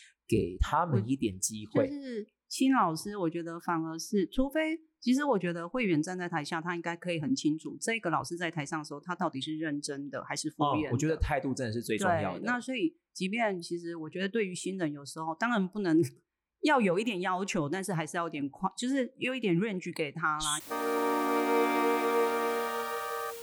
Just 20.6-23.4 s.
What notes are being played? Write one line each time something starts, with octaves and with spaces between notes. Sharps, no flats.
A#3 D4 F#4 A#4 D5 D#5 G5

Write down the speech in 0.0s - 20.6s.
给他们一点机会。就是新老师，我觉得反而是，除非其实我觉得会员站在台下，他应该可以很清楚，这个老师在台上的时候，他到底是认真的还是敷衍。我觉得态度真的是最重要的。那所以，即便其实我觉得，对于新人，有时候当然不能。要有一点要求，但是还是要有点宽，就是有一点 range 给他啦。